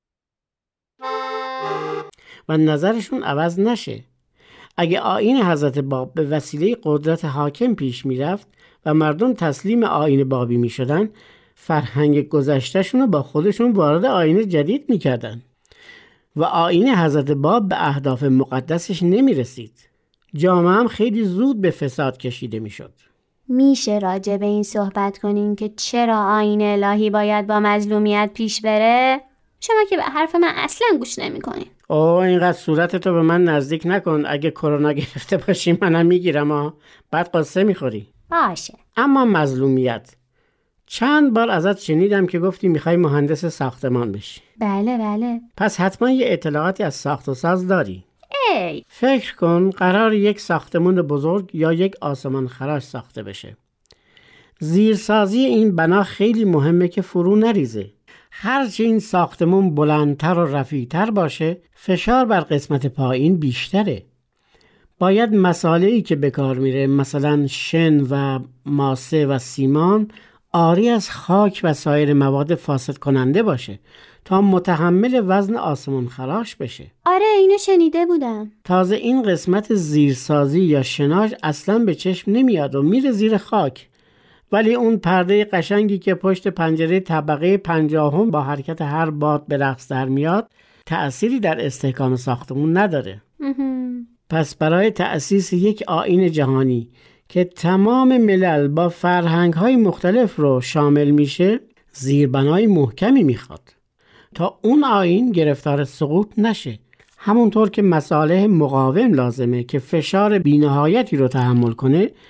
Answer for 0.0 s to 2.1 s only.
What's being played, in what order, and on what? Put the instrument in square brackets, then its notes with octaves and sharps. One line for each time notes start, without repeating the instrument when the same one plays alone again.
[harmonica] C4 [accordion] A4
[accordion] D#3 G4 G#4